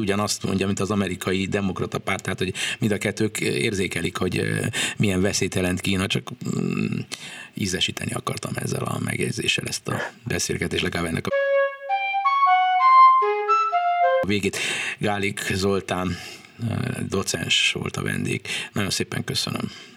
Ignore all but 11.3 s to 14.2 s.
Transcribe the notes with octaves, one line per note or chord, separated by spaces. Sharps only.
C#5
G5
C#6
F#5
C6
G#4
E6
F5
C5